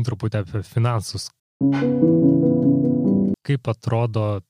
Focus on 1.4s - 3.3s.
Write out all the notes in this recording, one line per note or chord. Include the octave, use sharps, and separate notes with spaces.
C#3
B3
E3
C#3
B3
C#3
B3
G3